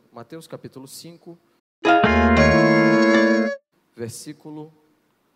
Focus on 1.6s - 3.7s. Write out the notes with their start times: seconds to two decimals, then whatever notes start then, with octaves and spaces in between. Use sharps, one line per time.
1.85 E4 G#4 D#5 F5
2.04 D#2 A3 A#3 F4 G#5
2.37 D#3 C#5
2.53 E4
3.14 D5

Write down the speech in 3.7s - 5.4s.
versículo